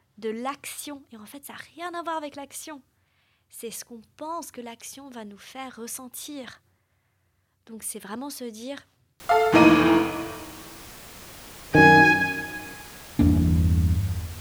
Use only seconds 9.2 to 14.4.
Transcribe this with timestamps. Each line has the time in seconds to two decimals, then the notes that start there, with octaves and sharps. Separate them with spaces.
9.29 A4 F5
9.53 F1 A2 E3 A#3 D#4 D#7
11.75 F#2 D#3 G#5
13.19 G1 E2 A#3 D4